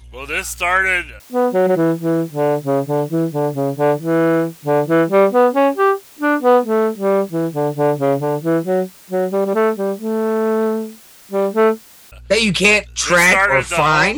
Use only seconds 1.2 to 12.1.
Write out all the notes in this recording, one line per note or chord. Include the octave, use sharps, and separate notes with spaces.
B3
F#3
F#3
E3
E3
D3
C#3
D3
E3
D3
C#3
D3
E3
D3
E3
G3
B3
C#4
G4
D4
B3
A3
G3
E3
D3
D3
C#3
D3
E3
F#3
F#3
G3
G3
A3
G3
A3
G3
A3